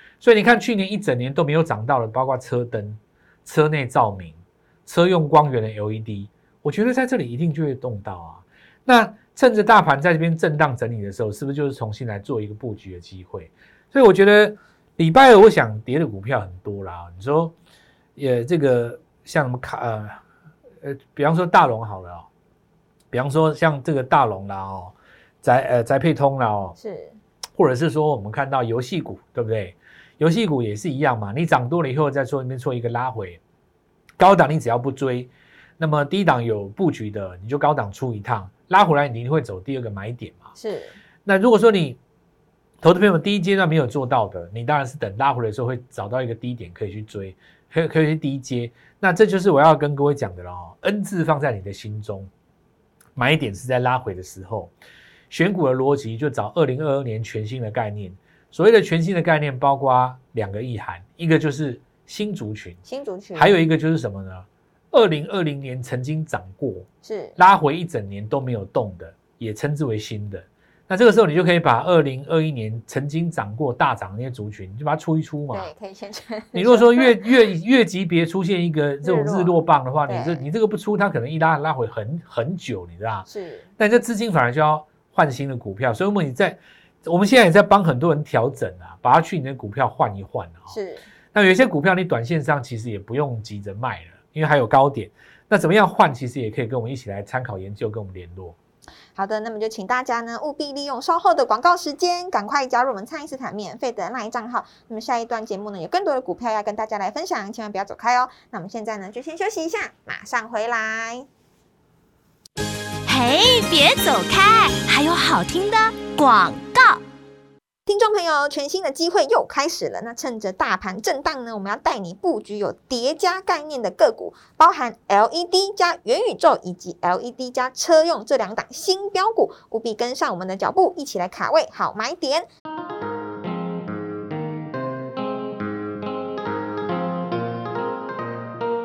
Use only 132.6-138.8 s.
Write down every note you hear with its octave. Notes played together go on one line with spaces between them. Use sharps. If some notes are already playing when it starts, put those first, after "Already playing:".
D#4
F4
G#4
G#2 A#4
F3 G#3 C4
G#2
D#3 A#3
C3 C5
G#3 C4
G#2
G#3 C4
G#4
G#2 A#4
G#4
F3 C4 F4
A#2 F4
G#4
G#3 C4 A#4
C5
A#2 D#5
A#3 A#4